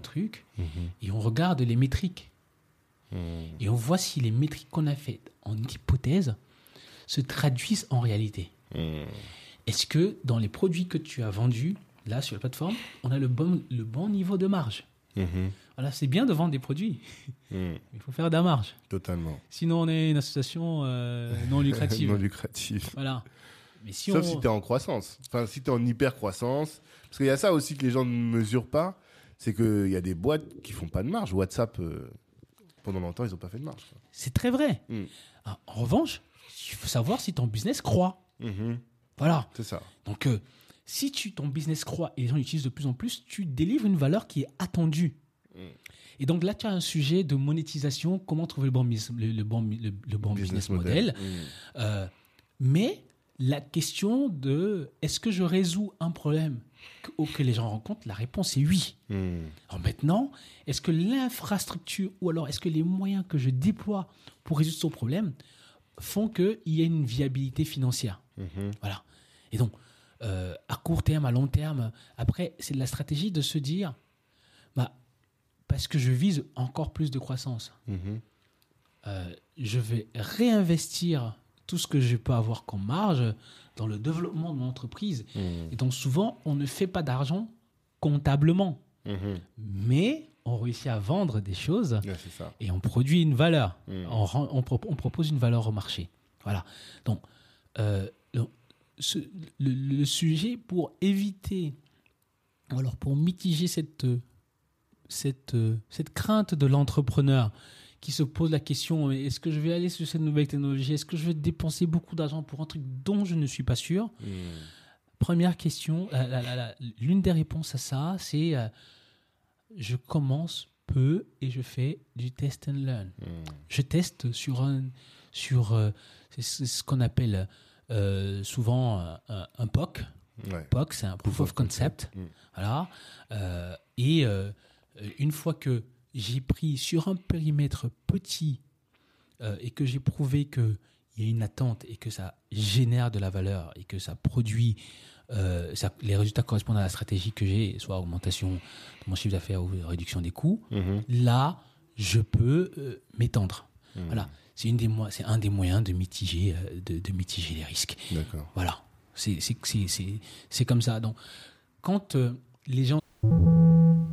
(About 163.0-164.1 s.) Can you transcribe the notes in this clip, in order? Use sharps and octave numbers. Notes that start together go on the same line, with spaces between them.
A2
E3
F2
E3